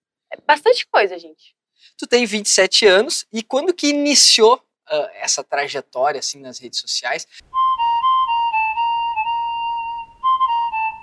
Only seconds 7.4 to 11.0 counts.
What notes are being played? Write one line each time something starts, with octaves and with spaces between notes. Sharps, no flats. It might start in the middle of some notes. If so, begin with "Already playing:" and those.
C6
A#5
C6
A#5
A5
A#5
A5
A#5
C6
C6
A#5
A5